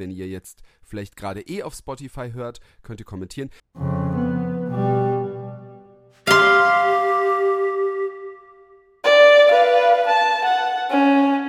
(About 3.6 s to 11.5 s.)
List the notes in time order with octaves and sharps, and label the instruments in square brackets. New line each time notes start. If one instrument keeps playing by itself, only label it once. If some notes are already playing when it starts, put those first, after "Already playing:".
[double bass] F2 C#3
B3
B2 G3
[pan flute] G4 [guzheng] F5 C6
[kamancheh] D5
B4 F5
A5
F#5
C#4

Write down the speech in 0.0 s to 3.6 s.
Wenn ihr jetzt vielleicht gerade eh auf Spotify hört, könnt ihr kommentieren.